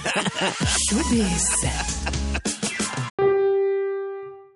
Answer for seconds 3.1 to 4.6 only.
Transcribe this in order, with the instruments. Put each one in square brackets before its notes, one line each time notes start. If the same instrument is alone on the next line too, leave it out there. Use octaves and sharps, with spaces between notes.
[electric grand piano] G4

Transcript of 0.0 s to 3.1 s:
Showbiz.